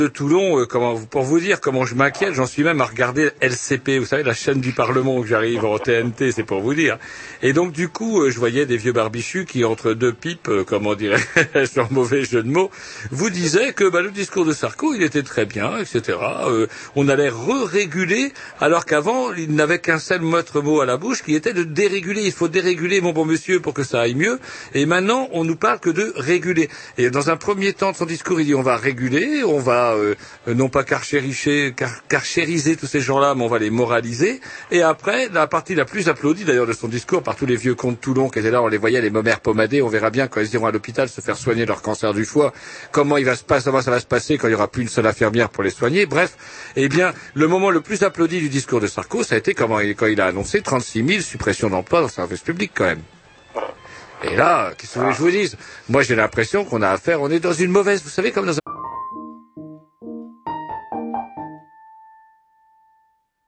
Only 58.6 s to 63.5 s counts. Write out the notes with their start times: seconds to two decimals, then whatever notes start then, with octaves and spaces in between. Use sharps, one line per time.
58.66 D#3 D6
58.76 C6
58.84 A#5
58.92 C6
59.11 A#3 D#4
59.57 D#3
60.02 A#3 D#4
60.47 D#3 A#5
60.69 A5
60.92 A#3 D#4 G5
61.14 G5
61.37 D#3 A5